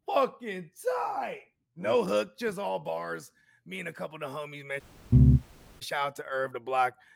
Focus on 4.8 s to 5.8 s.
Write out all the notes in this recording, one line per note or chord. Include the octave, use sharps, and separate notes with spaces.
C#2 B2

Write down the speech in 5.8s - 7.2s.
Shout out to Irv the Block.